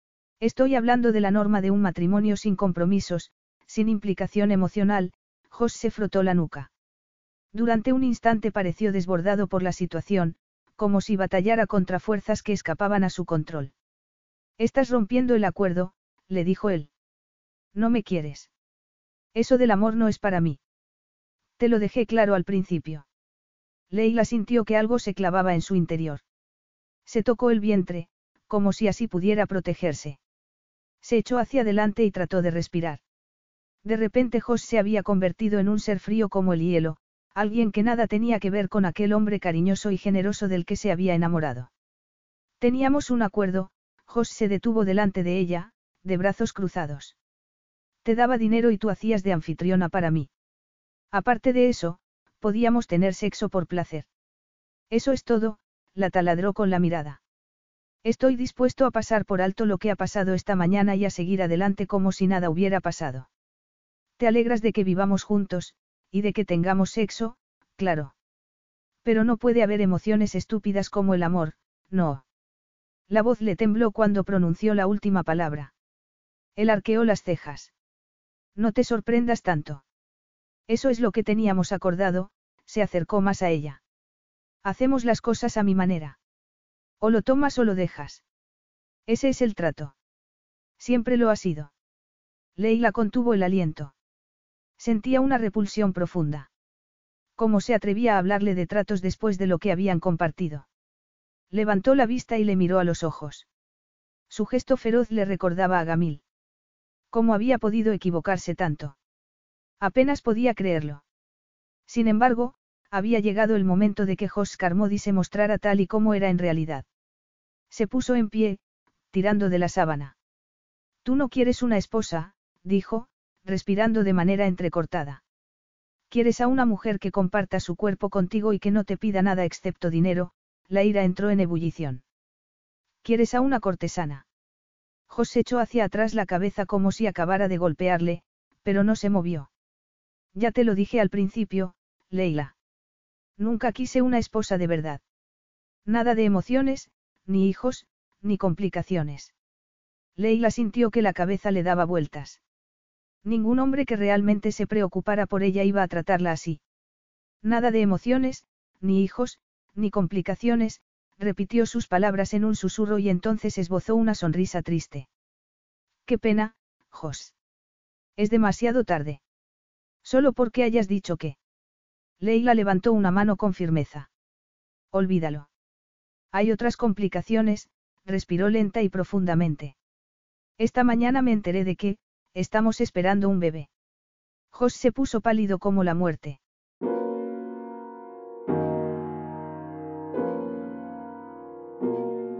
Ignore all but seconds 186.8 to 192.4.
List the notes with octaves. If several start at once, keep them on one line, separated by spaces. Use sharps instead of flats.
F#3 A#3 C#4 F4 B4
F#2 D#3 A#3 D#4 F#4
F3 A#3 C#4 F4 B4
B2 F#3 A#3 F4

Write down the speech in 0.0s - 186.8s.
Estoy hablando de la norma de un matrimonio sin compromisos, sin implicación emocional, Jos se frotó la nuca. Durante un instante pareció desbordado por la situación, como si batallara contra fuerzas que escapaban a su control. Estás rompiendo el acuerdo, le dijo él. No me quieres. Eso del amor no es para mí. Te lo dejé claro al principio. Leila sintió que algo se clavaba en su interior. Se tocó el vientre, como si así pudiera protegerse. Se echó hacia adelante y trató de respirar. De repente Jos se había convertido en un ser frío como el hielo, alguien que nada tenía que ver con aquel hombre cariñoso y generoso del que se había enamorado. Teníamos un acuerdo, Jos se detuvo delante de ella, de brazos cruzados. Te daba dinero y tú hacías de anfitriona para mí. Aparte de eso, podíamos tener sexo por placer. Eso es todo, la taladró con la mirada. Estoy dispuesto a pasar por alto lo que ha pasado esta mañana y a seguir adelante como si nada hubiera pasado. Te alegras de que vivamos juntos, y de que tengamos sexo, claro. Pero no puede haber emociones estúpidas como el amor, no. La voz le tembló cuando pronunció la última palabra. Él arqueó las cejas. No te sorprendas tanto. Eso es lo que teníamos acordado, se acercó más a ella. Hacemos las cosas a mi manera. O lo tomas o lo dejas. Ese es el trato. Siempre lo ha sido. Leila contuvo el aliento. Sentía una repulsión profunda. ¿Cómo se atrevía a hablarle de tratos después de lo que habían compartido? Levantó la vista y le miró a los ojos. Su gesto feroz le recordaba a Gamil. ¿Cómo había podido equivocarse tanto? Apenas podía creerlo. Sin embargo, había llegado el momento de que Jos Carmody se mostrara tal y como era en realidad. Se puso en pie, tirando de la sábana. Tú no quieres una esposa, dijo, respirando de manera entrecortada. Quieres a una mujer que comparta su cuerpo contigo y que no te pida nada excepto dinero, la ira entró en ebullición. Quieres a una cortesana. Jos echó hacia atrás la cabeza como si acabara de golpearle, pero no se movió. Ya te lo dije al principio, Leila. Nunca quise una esposa de verdad. Nada de emociones, ni hijos, ni complicaciones. Leila sintió que la cabeza le daba vueltas. Ningún hombre que realmente se preocupara por ella iba a tratarla así. Nada de emociones, ni hijos, ni complicaciones, repitió sus palabras en un susurro y entonces esbozó una sonrisa triste. Qué pena, Jos. Es demasiado tarde. Solo porque hayas dicho que. Leila levantó una mano con firmeza. Olvídalo. Hay otras complicaciones, respiró lenta y profundamente. Esta mañana me enteré de que, estamos esperando un bebé. Jos se puso pálido como la muerte.